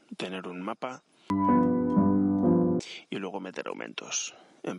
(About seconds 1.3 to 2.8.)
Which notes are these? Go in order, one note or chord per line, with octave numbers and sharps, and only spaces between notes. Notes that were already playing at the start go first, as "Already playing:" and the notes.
Already playing: G2 B5
F3 B3
G2
F3 B3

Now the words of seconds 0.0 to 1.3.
tener un mapa